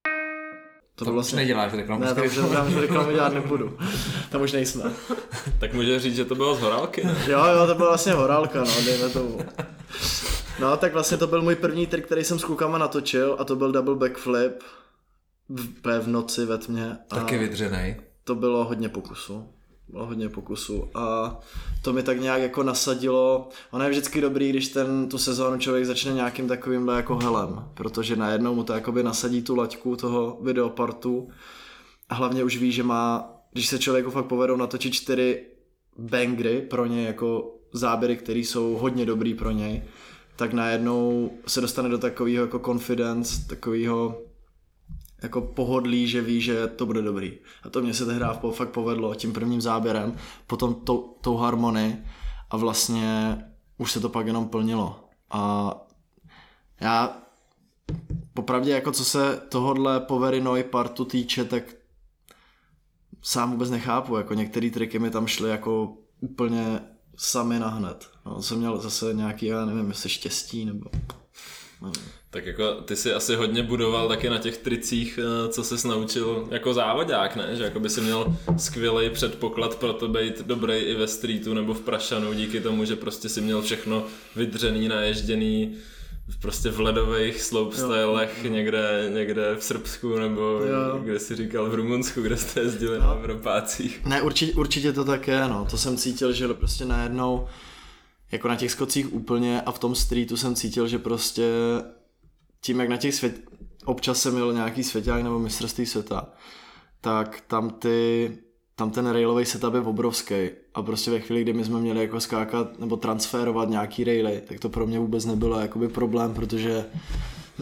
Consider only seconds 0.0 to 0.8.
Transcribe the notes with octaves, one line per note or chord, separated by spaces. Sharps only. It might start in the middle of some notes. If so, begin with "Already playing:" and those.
D#4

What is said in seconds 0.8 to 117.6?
To, to vlastně... neděláš reklamu. Ne, to už, tam už reklamu dělat nebudu. Tam už nejsme. tak může říct, že to bylo z horálky, ne? jo, jo, to byla vlastně horálka, no, dejme tomu. No, tak vlastně to byl můj první trik, který jsem s klukama natočil a to byl double backflip v, v noci ve tmě. Taky vydřenej. To bylo hodně pokusu bylo hodně pokusů. A to mi tak nějak jako nasadilo, ono je vždycky dobrý, když ten, tu sezónu člověk začne nějakým takovým jako helem, protože najednou mu to jakoby nasadí tu laťku toho videopartu. A hlavně už ví, že má, když se člověku fakt povedou natočit čtyři bangry pro ně jako záběry, které jsou hodně dobrý pro něj, tak najednou se dostane do takového jako confidence, takového jako pohodlí, že ví, že to bude dobrý. A to mě se tehdy fakt povedlo tím prvním záběrem, potom tou, tou harmonii a vlastně už se to pak jenom plnilo. A já popravdě jako co se tohodle Poverinoy partu týče, tak sám vůbec nechápu, jako některé triky mi tam šly jako úplně sami na hned. No, jsem měl zase nějaký, já nevím, jestli štěstí nebo... Nevím. Tak jako ty si asi hodně budoval taky na těch tricích, eh, co se naučil jako závodák, ne? Že jako by si měl skvělý předpoklad pro to být dobrý i ve streetu nebo v Prašanu díky tomu, že prostě si měl všechno vydřený, naježděný prostě v ledových slopestylech někde, někde v Srbsku nebo jo. kde si říkal v Rumunsku, kde jste jezdili no. na Evropácích. Ne, určitě, určitě to tak je, no. To jsem cítil, že prostě najednou jako na těch skocích úplně a v tom streetu jsem cítil, že prostě tím, jak na těch svět... občas jsem měl nějaký svěťák nebo mistrovství světa, tak tam ty tam ten railový setup je obrovský a prostě ve chvíli, kdy my jsme měli jako skákat nebo transferovat nějaký raily, tak to pro mě vůbec nebylo jakoby problém, protože